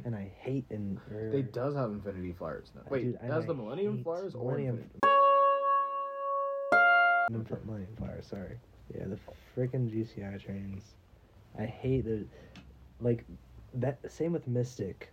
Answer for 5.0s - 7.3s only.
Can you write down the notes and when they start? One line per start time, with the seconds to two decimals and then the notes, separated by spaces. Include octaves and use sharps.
5.03 C#5
6.72 F5